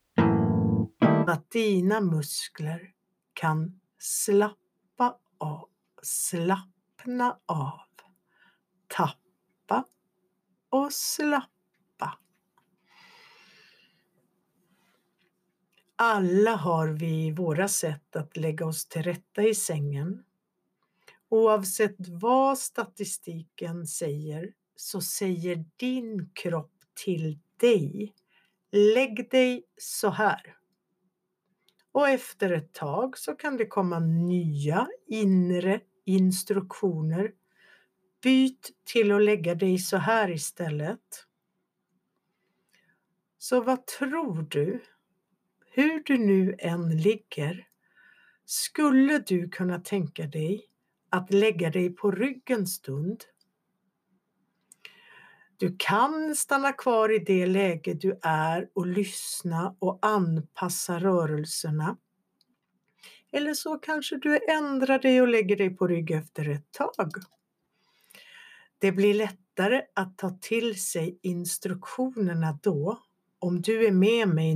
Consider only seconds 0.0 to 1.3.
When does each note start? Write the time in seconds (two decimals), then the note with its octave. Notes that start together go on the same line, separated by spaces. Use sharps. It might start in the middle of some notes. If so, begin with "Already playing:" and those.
0.18 F#2 A2 E3 A#3
1.02 D#3 G3 A3 A#3 E4